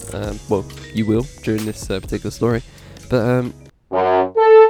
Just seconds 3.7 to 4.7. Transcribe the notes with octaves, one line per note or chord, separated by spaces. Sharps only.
F#2
A4